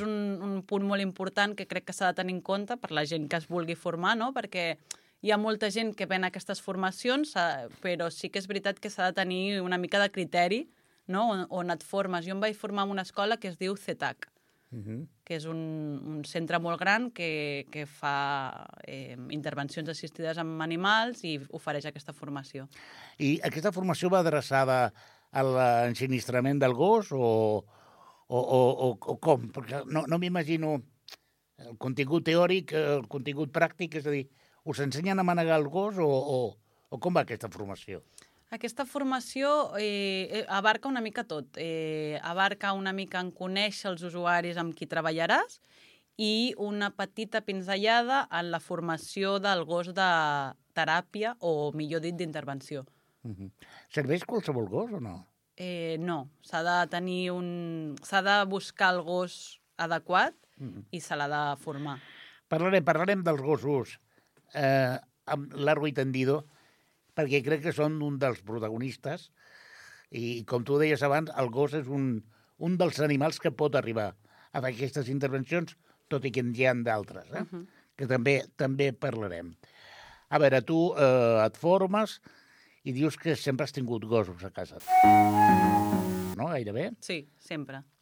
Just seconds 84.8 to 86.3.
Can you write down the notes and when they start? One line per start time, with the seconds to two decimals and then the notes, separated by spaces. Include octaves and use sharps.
84.88 F#5
85.03 G#2
85.33 G#5
85.49 F#2
85.63 G#2
85.92 F#2